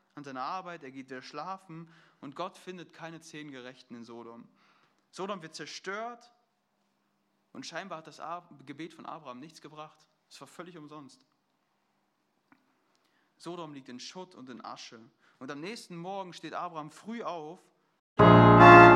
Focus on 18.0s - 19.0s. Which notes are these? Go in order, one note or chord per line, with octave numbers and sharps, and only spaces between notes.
A#1 G#3 G#4
C#4 F4 A5